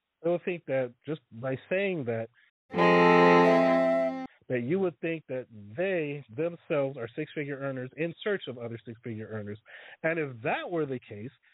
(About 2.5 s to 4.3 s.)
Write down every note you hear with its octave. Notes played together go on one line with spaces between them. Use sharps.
F3 G#3 C4 A4
E5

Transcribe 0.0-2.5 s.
they will think that just by saying that